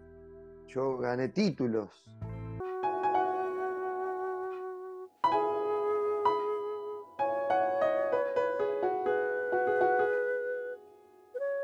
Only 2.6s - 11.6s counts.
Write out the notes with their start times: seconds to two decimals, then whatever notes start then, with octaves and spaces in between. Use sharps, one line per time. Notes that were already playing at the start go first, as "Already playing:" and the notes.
Already playing: F#4
2.83 G#5
3.03 G#5
3.14 F#5
5.24 B5
5.32 G#4 G#5
6.25 B5
7.19 C#5 G#5
7.50 F#5
7.81 D#5
8.12 B4
8.36 B4
8.59 G#4
8.83 F#4
9.05 G#4 B4
9.52 F#4
9.67 G#4
9.81 F#4
9.99 G#4
11.34 B4
11.40 C#5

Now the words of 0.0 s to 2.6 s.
Yo gané títulos.